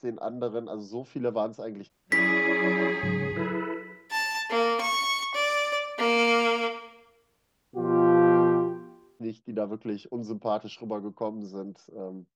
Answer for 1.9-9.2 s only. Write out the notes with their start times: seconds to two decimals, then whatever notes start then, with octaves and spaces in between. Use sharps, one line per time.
2.12 F#3 C#4 E4 G#4 D5 B6
3.03 G#2 C#3
3.36 E4 A4 B4
4.11 A5
4.50 A#3
4.81 C#6
5.35 D5
5.99 A#3
7.76 B2 F3 F4 G4